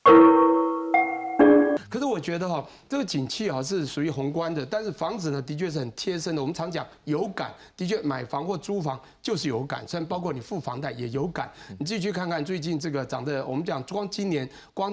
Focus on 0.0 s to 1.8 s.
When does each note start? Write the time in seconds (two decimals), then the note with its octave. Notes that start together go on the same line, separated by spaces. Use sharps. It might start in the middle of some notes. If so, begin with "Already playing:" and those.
0.06 E4 A#4 B4 C#5 C#6
0.94 F#5
1.39 D4 F4 G#4 D5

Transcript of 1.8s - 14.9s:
可是我觉得哈，这个景气哈是属于宏观的，但是房子呢的确是很贴身的。我们常讲有感，的确买房或租房就是有感，甚至包括你付房贷也有感。你自己去看看最近这个涨的，我们讲光今年光。